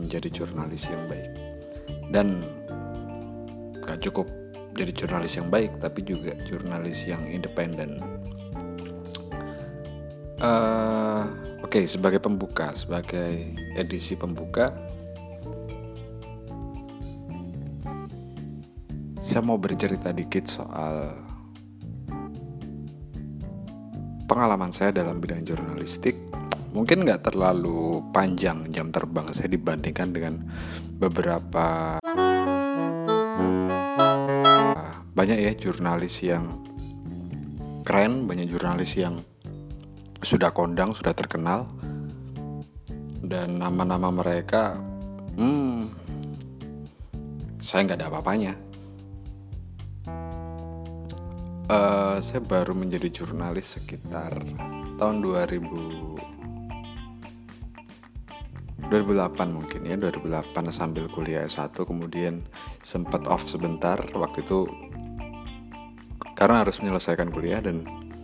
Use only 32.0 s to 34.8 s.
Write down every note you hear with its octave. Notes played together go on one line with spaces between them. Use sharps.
E4
F#2 F#4
C#4
E3
A3 A4
F#2
C#4
C#3 E5
C#3
E5
A3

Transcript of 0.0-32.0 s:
menjadi jurnalis yang baik dan gak cukup jadi jurnalis yang baik tapi juga jurnalis yang independen Uh, Oke, sebagai pembuka, sebagai edisi pembuka, saya mau bercerita dikit soal pengalaman saya dalam bidang jurnalistik. Mungkin nggak terlalu panjang jam terbang saya dibandingkan dengan beberapa